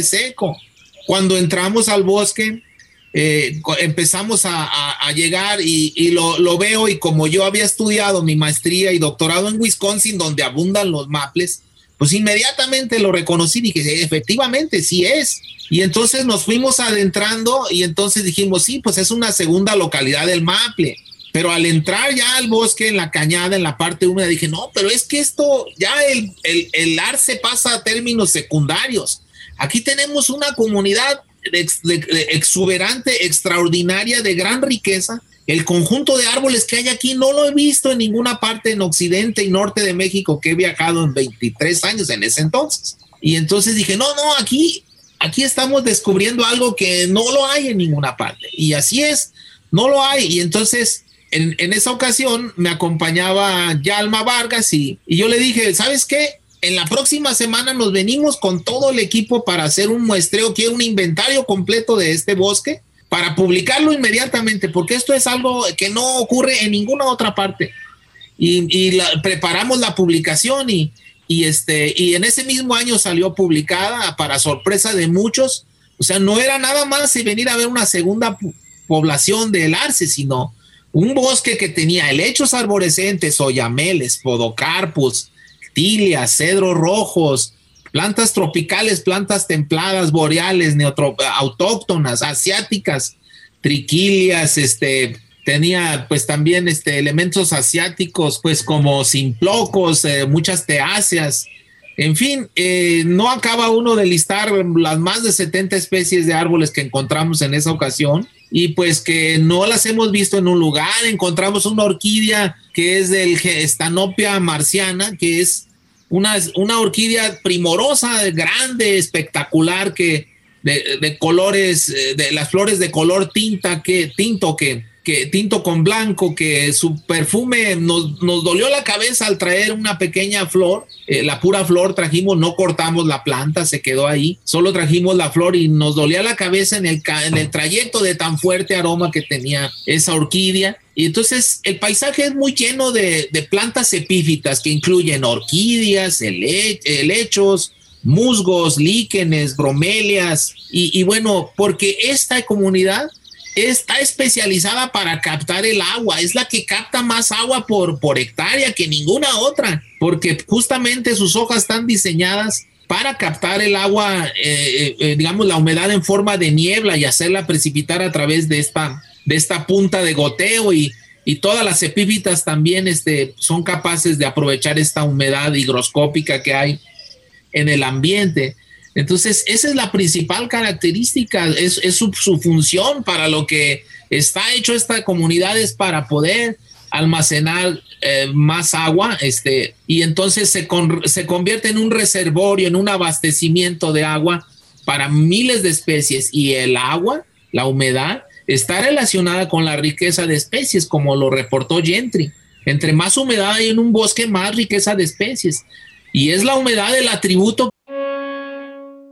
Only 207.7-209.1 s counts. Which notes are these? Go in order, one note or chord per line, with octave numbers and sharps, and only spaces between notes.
C#4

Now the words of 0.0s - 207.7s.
seco. Cuando entramos al bosque, eh, empezamos a, llegar y, lo, lo, veo y como yo había estudiado mi maestría y doctorado en Wisconsin, donde abundan los maples, pues inmediatamente lo reconocí y dije, efectivamente, sí es. Y entonces nos fuimos adentrando y entonces dijimos, sí, pues es una segunda localidad del maple. Pero al entrar ya al bosque, en la cañada, en la parte húmeda, dije, no, pero es que esto, ya el, el, el arce pasa a términos secundarios. Aquí tenemos una comunidad exuberante, extraordinaria, de gran riqueza. El conjunto de árboles que hay aquí no lo he visto en ninguna parte en occidente y norte de México que he viajado en 23 años en ese entonces. Y entonces dije, no, no, aquí, aquí estamos descubriendo algo que no lo hay en ninguna parte. Y así es, no lo hay. Y entonces en, esa ocasión me acompañaba Yalma Vargas y, yo le dije, ¿sabes qué? en la próxima semana nos venimos con todo el equipo para hacer un muestreo, quiero un inventario completo de este bosque para publicarlo inmediatamente, porque esto es algo que no ocurre en ninguna otra parte. Y, preparamos la publicación y, este, y en ese mismo año salió publicada para sorpresa de muchos. O sea, no era nada más venir a ver una segunda población del arce, sino un bosque que tenía helechos arborescentes, oyameles, podocarpus, tilias, cedros rojos, plantas tropicales, plantas templadas, boreales, autóctonas, asiáticas, triquilias, este, tenía pues también este, elementos asiáticos, pues como simplocos, eh, muchas teáceas, en fin, eh, no acaba uno de listar las más de 70 especies de árboles que encontramos en esa ocasión y pues que no las hemos visto en un lugar. Encontramos una orquídea que es del Stanopia marciana, que es una, una orquídea primorosa, grande, espectacular, que de, colores, eh, de las flores de color tinta, que tinto que que tinto con blanco, que su perfume nos, nos dolió la cabeza al traer una pequeña flor, eh, la pura flor trajimos, no cortamos la planta, se quedó ahí, solo trajimos la flor y nos dolía la cabeza en el, en el trayecto de tan fuerte aroma que tenía esa orquídea. Y entonces el paisaje es muy lleno de, de plantas epífitas que incluyen orquídeas, helechos, musgos, líquenes, bromelias. Y, y bueno, porque esta comunidad está especializada para captar el agua, es la que capta más agua por, por hectárea que ninguna otra, porque justamente sus hojas están diseñadas para captar el agua, eh, eh, eh, digamos, la humedad en forma de niebla y hacerla precipitar a través de esta, de esta punta de goteo y, y todas las epífitas también este, son capaces de aprovechar esta humedad higroscópica que hay en el ambiente. Entonces, esa es la principal característica, es, su, función para lo que está hecho esta comunidad es para poder almacenar eh, más agua, este, y entonces se, se convierte en un reservorio, en un abastecimiento de agua para miles de especies y el agua, la humedad, está relacionada con la riqueza de especies, como lo reportó Gentry. Entre más humedad hay en un bosque, más riqueza de especies. Y es la humedad el atributo